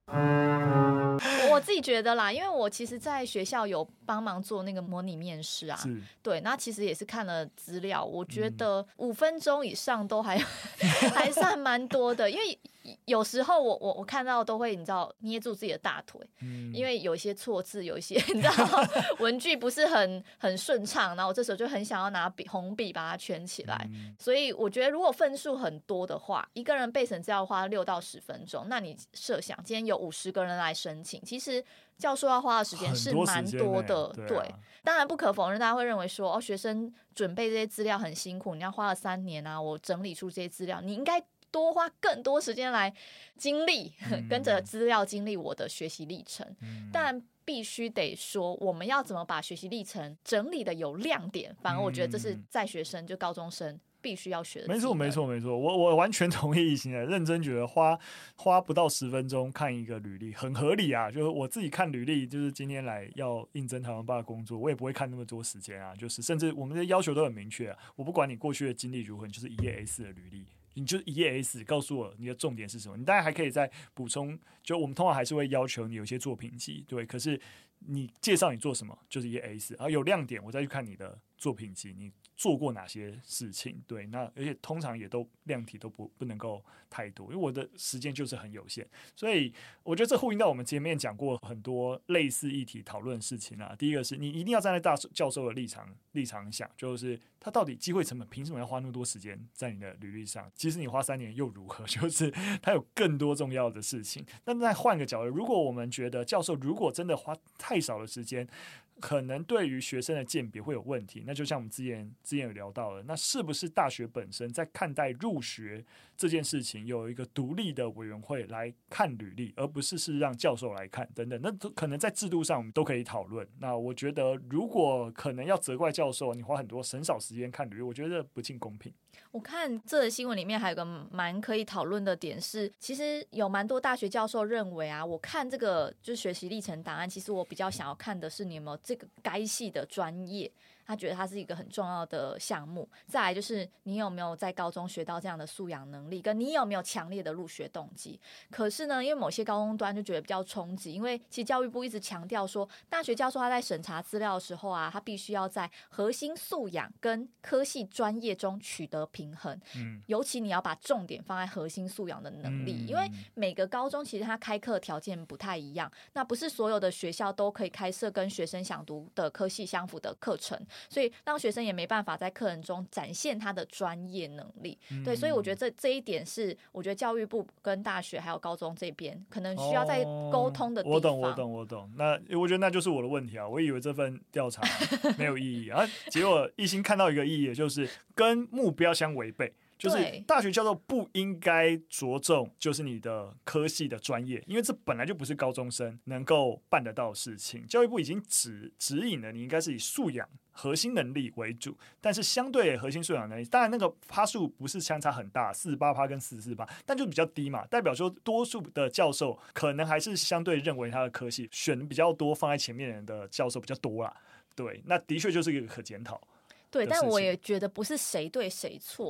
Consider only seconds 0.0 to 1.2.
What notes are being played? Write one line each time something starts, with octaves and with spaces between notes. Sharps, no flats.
D3
C#3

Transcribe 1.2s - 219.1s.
我自己觉得啦，因为我其实在学校有帮忙做那个模拟面试啊，对，那其实也是看了资料，我觉得五分钟以上都还、嗯、还算蛮多的，因为有时候我我我看到都会你知道捏住自己的大腿，嗯、因为有一些错字，有一些 你知道文具不是很很顺畅，然后我这时候就很想要拿笔红笔把它圈起来，嗯、所以。我觉得，如果分数很多的话，一个人背审只要花六到十分钟。那你设想，今天有五十个人来申请，其实教授要花的时间是蛮多的。对，对，当然不可否认，大家会认为说，哦，学生准备这些资料很辛苦，你要花了三年啊，我整理出这些资料，你应该多花更多时间来经历，嗯、跟着资料经历我的学习历程。嗯、但必须得说，我们要怎么把学习历程整理的有亮点？反而我觉得这是在学生，就高中生。必须要学的，没错，没错，没错。我我完全同意，现在认真觉得花花不到十分钟看一个履历很合理啊。就是我自己看履历，就是今天来要应征台湾吧工作，我也不会看那么多时间啊。就是甚至我们的要求都很明确啊，我不管你过去的经历如何，你就是一页 A 四的履历，你就一页 A 四告诉我你的重点是什么。你当然还可以再补充，就我们通常还是会要求你有些作品集，对。可是 你介绍你做什么，就是一页 A 四然后有亮点，我再去看你的作品集，你。做过哪些事情。对，那而且通常也都量体都不不能够太多，因为我的时间就是很有限。所以我觉得这呼应到我们前面讲过很多类似议题讨论事情啊。第一个是你一定要站在大教授的立场立场想，就是他到底机会成本凭什么要花那么多时间在你的履历上？其实你花三年又如何？就是他有更多重要的事情。那再换个角度，如果我们觉得教授如果真的花太少的时间，可能对于学生的鉴别会有问题，那就像我们之前之前有聊到了，那是不是大学本身在看待入学这件事情有一个独立的委员会来看履历，而不是是让教授来看等等？那可能在制度上我们都可以讨论。那我觉得，如果可能要责怪教授，你花很多很少时间看履历，我觉得不尽公平。我看这新闻里面还有个蛮可以讨论的点是，其实有蛮多大学教授认为啊，我看这个就是学习历程档案，其实我比较想要看的是你有没有这个该系的专业。他觉得它是一个很重要的项目。再来就是你有没有在高中学到这样的素养能力，跟你有没有强烈的入学动机。可是呢，因为某些高中端就觉得比较冲击，因为其实教育部一直强调说，大学教授他在审查资料的时候啊，他必须要在核心素养跟科系专业中取得平衡。嗯，尤其你要把重点放在核心素养的能力，因为每个高中其实他开课条件不太一样，那不是所有的学校都可以开设跟学生想读的科系相符的课程。所以让学生也没办法在课程中展现他的专业能力，嗯、对，所以我觉得这这一点是我觉得教育部跟大学还有高中这边可能需要在沟通的地方。我懂，我懂，我懂。那我觉得那就是我的问题啊！我以为这份调查没有意义啊，结果一心看到一个意义，就是跟目标相违背。就是大学教授不应该着重就是你的科系的专业，因为这本来就不是高中生能够办得到的事情。教育部已经指指引了，你应该是以素养核心能力为主，但是相对核心素养能力，当然那个趴数不是相差很大，四十八趴跟四十四趴，但就比较低嘛，代表说多数的教授可能还是相对认为他的科系选比较多放在前面的教授比较多啦。对，那的确就是一个可检讨。对，但我也觉得不是谁对谁错。